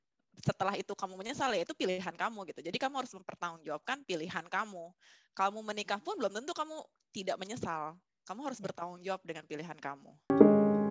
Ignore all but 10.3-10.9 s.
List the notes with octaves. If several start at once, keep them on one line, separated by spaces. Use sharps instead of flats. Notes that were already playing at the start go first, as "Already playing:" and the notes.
Already playing: C#4 G4
G#3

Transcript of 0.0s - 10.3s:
setelah itu kamu menyesal ya itu pilihan kamu gitu. Jadi kamu harus mempertanggungjawabkan pilihan kamu. Kamu menikah pun belum tentu kamu tidak menyesal. Kamu harus bertanggung jawab dengan pilihan kamu